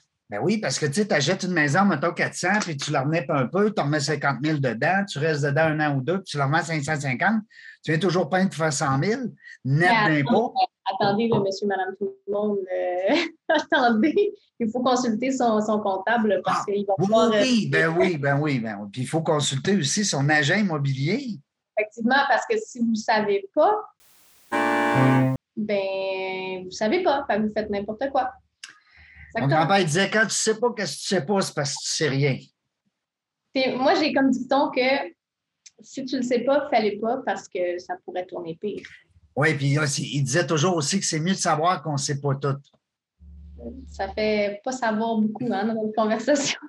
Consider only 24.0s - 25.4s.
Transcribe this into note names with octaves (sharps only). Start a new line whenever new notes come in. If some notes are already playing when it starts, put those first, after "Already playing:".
A#2 A3 D4
C3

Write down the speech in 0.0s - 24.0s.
Ben oui, parce que tu sais, achètes une maison, mettons 400, puis tu la remets un peu, tu en remets 50 000 dedans, tu restes dedans un an ou deux, puis tu la remets 550, tu viens toujours pas de faire 100 000, net d'impôt attendez, le monsieur, madame, tout le monde, euh, attendez, il faut consulter son, son comptable parce ah, qu'il va voir. Oui, ben oui, ben oui, ben oui. Puis il faut consulter aussi son agent immobilier. Effectivement, parce que si vous ne savez pas,